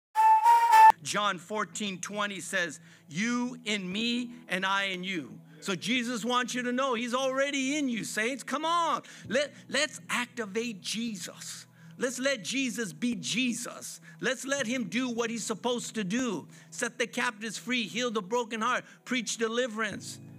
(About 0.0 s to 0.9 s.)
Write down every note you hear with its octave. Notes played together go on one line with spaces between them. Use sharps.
A5
A#5
A5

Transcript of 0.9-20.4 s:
John 14, 20 says, You in me and I in you. So Jesus wants you to know he's already in you, saints. Come on. Let, let's activate Jesus. Let's let Jesus be Jesus. Let's let him do what he's supposed to do. Set the captives free, heal the broken heart, preach deliverance